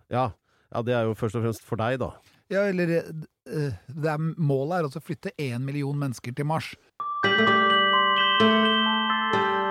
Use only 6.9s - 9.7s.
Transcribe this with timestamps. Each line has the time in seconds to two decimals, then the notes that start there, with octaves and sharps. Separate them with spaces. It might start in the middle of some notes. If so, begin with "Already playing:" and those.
7.00 D6
7.23 G3 G6 B6 F#7
7.38 A3
7.47 G3 D6
7.70 G6 B6 F#7
7.93 C6
8.16 G6 B6 E7 G7
8.39 A3 C6
8.63 G6 B6 E7 G7
8.86 A5
9.09 C6 E6 A6 C7
9.33 G3 A5